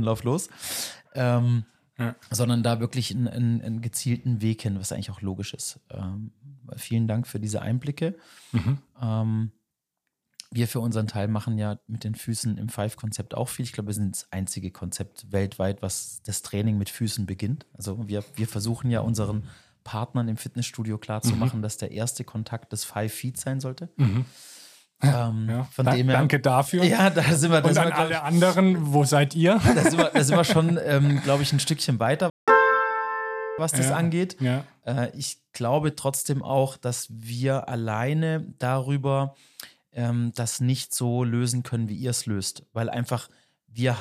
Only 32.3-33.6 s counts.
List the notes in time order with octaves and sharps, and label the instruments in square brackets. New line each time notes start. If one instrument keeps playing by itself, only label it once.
[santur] A4 C5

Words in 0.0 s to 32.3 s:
lauf los. Ähm, ja. Sondern da wirklich einen, einen, einen, gezielten Weg hin, was eigentlich auch logisch ist. Ähm, vielen Dank für diese Einblicke. Mhm. Wir für unseren Teil machen ja mit den Füßen im Five-Konzept auch viel. Ich glaube, wir sind das einzige Konzept weltweit, was das Training mit Füßen beginnt. Also wir, wir versuchen ja unseren Partnern im Fitnessstudio klarzumachen, mhm. dass der erste Kontakt das Five Feet sein sollte. Mhm. Ähm, ja, von da, dem her, danke dafür. Ja, da sind wir. Da Und sind an wir, alle anderen, wo seid ihr? Da sind wir, da sind wir schon, ähm, glaube ich, ein Stückchen weiter,